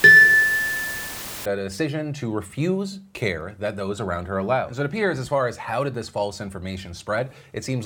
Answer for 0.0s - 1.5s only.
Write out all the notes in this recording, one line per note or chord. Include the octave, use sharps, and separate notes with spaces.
A6